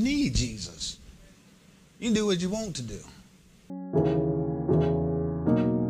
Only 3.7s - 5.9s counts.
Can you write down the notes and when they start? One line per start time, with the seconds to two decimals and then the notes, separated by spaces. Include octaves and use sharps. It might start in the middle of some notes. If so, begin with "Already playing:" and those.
Already playing: F#3 C#4
3.93 D#2 C#3 E3
4.68 E2 C#3 E3
5.45 B2 F#3 A#3 D#4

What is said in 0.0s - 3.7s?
need Jesus. You do what you want to do.